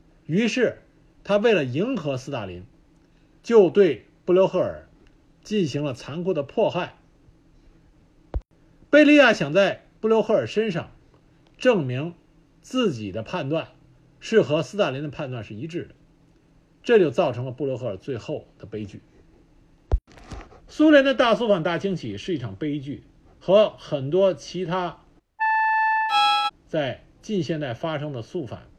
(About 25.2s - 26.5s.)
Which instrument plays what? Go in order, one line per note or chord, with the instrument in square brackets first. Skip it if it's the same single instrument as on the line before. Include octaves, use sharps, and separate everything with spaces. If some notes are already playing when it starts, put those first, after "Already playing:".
[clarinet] A5
[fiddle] G#5 E6